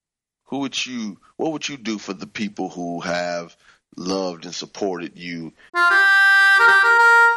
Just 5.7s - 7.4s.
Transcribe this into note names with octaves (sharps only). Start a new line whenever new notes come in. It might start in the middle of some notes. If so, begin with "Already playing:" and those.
F4
G4
A#4
G4
A#4
A#4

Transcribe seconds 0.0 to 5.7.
Who would you, what would you do for the people who have loved and supported you